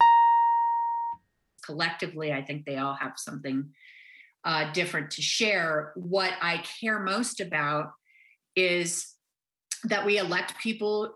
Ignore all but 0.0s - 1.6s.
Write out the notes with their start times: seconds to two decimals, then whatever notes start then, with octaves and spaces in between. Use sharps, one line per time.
0.01 A#5